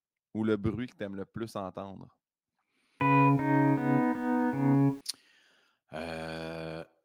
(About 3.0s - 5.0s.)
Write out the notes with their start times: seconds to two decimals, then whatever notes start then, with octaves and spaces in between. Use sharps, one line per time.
3.01 C#3 B4
3.39 C#3 D#4
3.77 B3
4.15 B3
4.53 C#3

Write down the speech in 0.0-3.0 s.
ou le bruit que tu aimes le plus entendre?